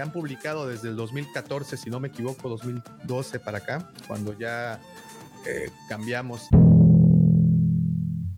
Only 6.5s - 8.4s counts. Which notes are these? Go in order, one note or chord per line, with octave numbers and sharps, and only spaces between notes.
F#2 B2 E3 G#3